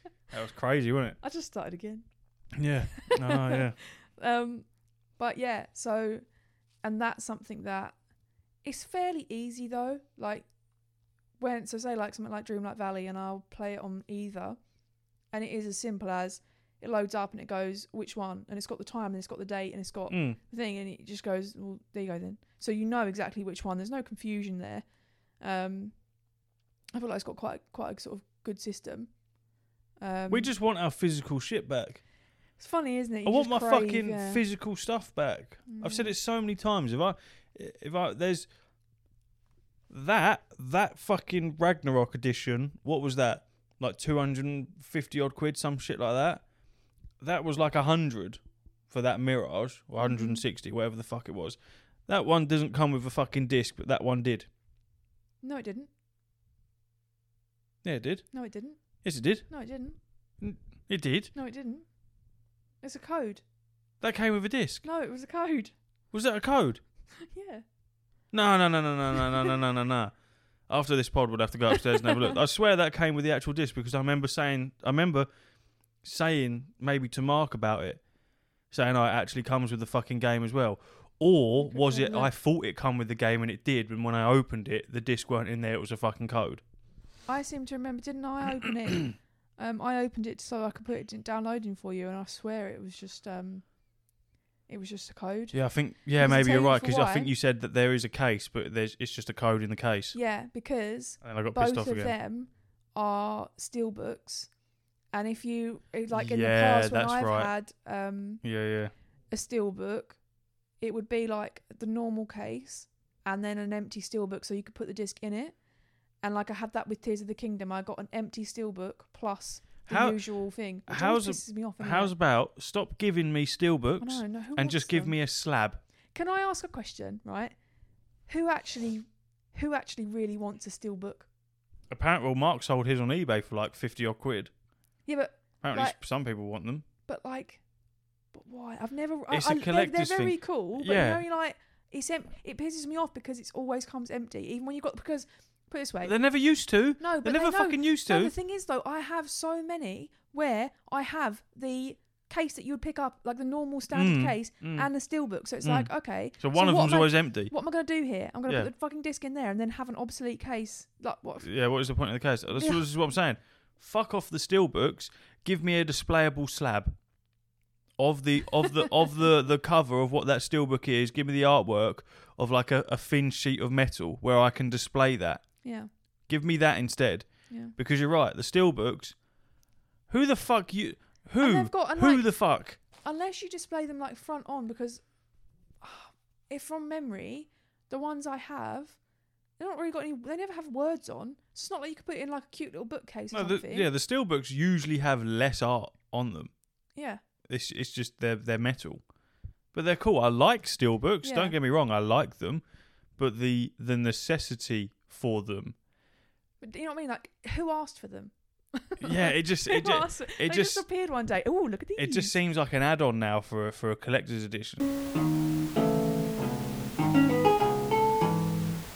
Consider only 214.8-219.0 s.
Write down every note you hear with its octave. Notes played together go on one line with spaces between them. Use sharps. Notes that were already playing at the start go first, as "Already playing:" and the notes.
Already playing: C#4
D#2 D#3
D#2 C#3 E3 A3
C#2 B2
G#2 D#3
C#4
B3
G#4
C#2 B2 G#4
A4
G#2 E3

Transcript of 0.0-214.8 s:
that was crazy, wasn't it? I just started again. Yeah. Oh yeah. Um, but yeah, so and that's something that it's fairly easy though. Like when so say like something like Dreamlight Valley, and I'll play it on either, and it is as simple as it loads up and it goes which one, and it's got the time and it's got the date and it's got Mm. the thing, and it just goes well there you go then. So you know exactly which one. There's no confusion there. Um, I feel like it's got quite quite a sort of good system. Um, we just want our physical shit back. it's funny, isn't it? I want my crave, fucking yeah. physical stuff back. I've said Mm. it so many times. If I, if I, there's that that fucking Ragnarok edition. What was that? Like two hundred and fifty odd quid, some shit like that. That was like a hundred for that Mirage, or one hundred and sixty, whatever the fuck it was. That one doesn't come with a fucking disc, but that one did. No, it didn't. Yeah, it did. No, it didn't. Yes, it did. No, it didn't. It did. No, it didn't. It's a code. That came with a disc. No, it was a code. Was that a code? yeah. No, no, no, no, no, no, no, no, no, no, no. After this pod, we'll have to go upstairs and have a look. I swear that came with the actual disc because I remember saying, I remember saying maybe to Mark about it, saying, "Oh, it actually comes with the fucking game as well." Or was it? I thought it come with the game and it did, and when I opened it, the disc weren't in there. It was a fucking code. I seem to remember, didn't I open it? um, I opened it so I could put it in downloading for you, and I swear it was just um, it was just a code. Yeah, I think. Yeah, maybe tell you're you right for because I why. think you said that there is a case, but there's it's just a code in the case. Yeah, because And I got pissed both off of again. them are steel books, and if you eh, like in Yeah, the past when that's I've right. had um Yeah, yeah. a steel book, it would be like the normal case and then an empty steel book so you could put the disc in it. And like I had that with Tears of the Kingdom, I got an empty steel book plus the How- usual thing. Which how's a- pisses me off. Anyway. How's about stop giving me steel I know, no, who and wants just give them? me a slab? Can I ask a question? Right? Who actually, who actually really wants a steel book? Apparently, well, Mark sold his on eBay for like fifty odd quid. Yeah, but Apparently, Like- some people want them. but like, but why? I've never. It's I, a I, they're, they're very thing. cool, but Yeah. you know, like it's em- it pisses me off because it always comes empty, even when you got because put it this way. They never used to. No, They but never they know- fucking used No, to. the thing is though, I have so many where I have the case that you would pick up, like the normal standard Mm, case, mm. and the steelbook. So it's Mm. like, okay. so one of what them's am I- always empty. What am I going to do here? I'm going to Yeah. put the fucking disc in there and then have an obsolete case. Like what? Yeah, what is the point of the case? This, Yeah. this is what I'm saying. Fuck off the steel books. Give me a displayable slab of the of the of the the cover of what that steelbook is. Give me the artwork of like a, a thin sheet of metal where I can display that. Yeah. Give me that instead, Yeah. because you're right. The steelbooks. Who the fuck you? And Who? they've got and Who like, the fuck? unless you display them like front on because if from memory the ones i have they don't really got any they never have words on so it's not like you could put it in like a cute little bookcase or No, the, something yeah, the steelbooks usually have less art on them. yeah It's it's just they're they're metal, but they're cool. I like steelbooks. Yeah. Don't get me wrong, I like them, but the the necessity for them, but you know what i mean like who asked for them yeah, it just it just, it just, just appeared one day oh look at these it just seems like an add-on now for a, for a collector's edition.